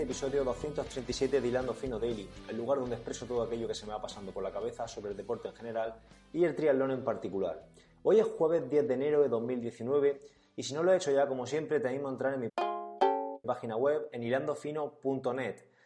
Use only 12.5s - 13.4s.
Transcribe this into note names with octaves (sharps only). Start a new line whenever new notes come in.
G#3 F4
C#4 G4 A4